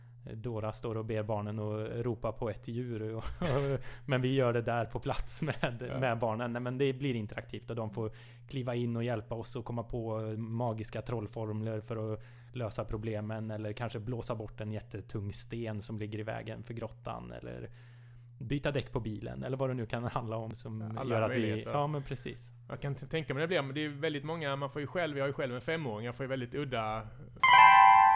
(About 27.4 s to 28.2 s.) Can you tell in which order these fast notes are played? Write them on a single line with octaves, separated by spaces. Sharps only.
C6 B5 G5 A5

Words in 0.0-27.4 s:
Dora står och ber barnen att ropa på ett djur. Och, men vi gör det där på plats med, Ja. med barnen. Nej, Men det blir interaktivt och de får kliva in och hjälpa oss och komma på magiska trollformler för att lösa problemen. Eller kanske blåsa bort en jättetung sten som ligger i vägen för grottan. Eller byta däck på bilen. Eller vad det nu kan handla om som Alla gör att vi... Ja men precis. Jag kan tänka mig det blir, men det är väldigt många, man får ju själv, jag har ju själv en femåring, jag får ju väldigt udda eh,